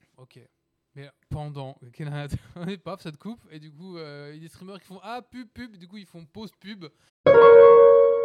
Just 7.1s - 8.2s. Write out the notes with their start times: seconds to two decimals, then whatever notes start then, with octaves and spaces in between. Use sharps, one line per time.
7.26 C#5
7.34 A#4
7.42 C#6